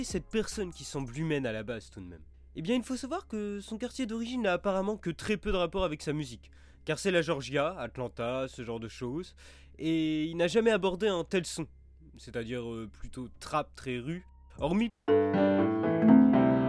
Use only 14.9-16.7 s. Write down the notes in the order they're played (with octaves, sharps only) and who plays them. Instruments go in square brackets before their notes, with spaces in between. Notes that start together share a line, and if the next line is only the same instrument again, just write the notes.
[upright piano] G2 [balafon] A4
[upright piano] G3 D4
A2
E3 A3
[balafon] A3
[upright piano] D2 [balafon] C4
[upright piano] C3 G3 E4